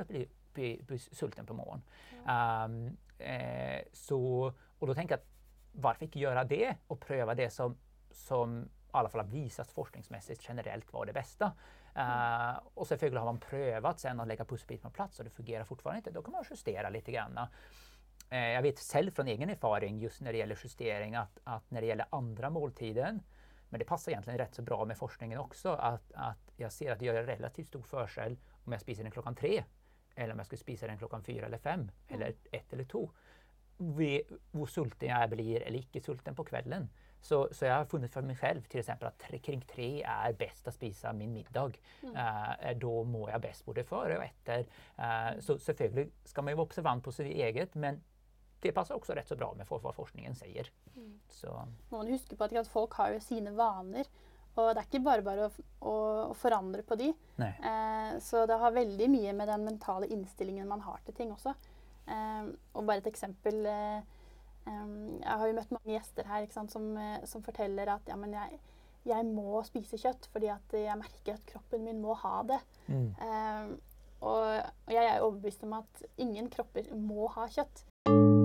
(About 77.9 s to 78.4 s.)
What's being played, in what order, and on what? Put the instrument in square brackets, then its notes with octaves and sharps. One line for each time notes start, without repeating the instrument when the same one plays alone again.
[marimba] A2 G#3 D4 A4 C#5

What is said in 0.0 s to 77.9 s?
att bli, bli, bli sulten på morgonen. Mm. Um, eh, så, och då tänker jag, varför inte göra det och pröva det som, som i alla fall har visats forskningsmässigt generellt var det bästa. Uh, och så har man prövat sen att lägga pusselbitar på plats och det fungerar fortfarande inte, då kan man justera lite grann. Uh, jag vet själv från egen erfaring just när det gäller justering att, att när det gäller andra måltiden, men det passar egentligen rätt så bra med forskningen också, att, att jag ser att det gör relativt stor förskäll om jag spiser den klockan tre eller om jag skulle spisa den klockan fyra eller fem mm. eller ett eller två. Hur sulten jeg blir eller ikke sulten på kvelden. Så, så jeg har funnet for meg selv til exempel att tre, kring tre er best å spise min middag. Mm. Uh, da må jeg best både før og etter. Uh, så selvfølgelig skal man jo være observant på sitt eget men det passer også rett så bra med hva forskningen sier. Mm. Må man huske på at, folk har jo sine vaner. Og det er ikke bare bare å, å, å forandre på de. Eh, så det har veldig mye med den mentale innstillingen man har til ting også. Eh, og bare et eksempel eh, Jeg har jo møtt mange gjester her sant, som, eh, som, forteller at ja, jeg, jeg, må spise kjøtt fordi jeg merker at kroppen min må ha det. Mm. Eh, og, og, jeg er overbevist om at ingen kropper må ha kjøtt.